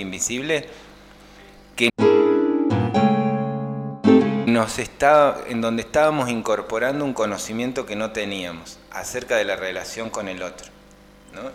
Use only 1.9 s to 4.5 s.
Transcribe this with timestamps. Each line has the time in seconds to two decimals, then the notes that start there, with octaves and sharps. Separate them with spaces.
1.98 B3 C#4 D4 E4 G#4 A#4
2.70 G2 A#2 B3
2.94 C#3 G#3 A3 C#5 G5
4.04 A3 C4 D#4 G4 A4
4.19 C#3 G#3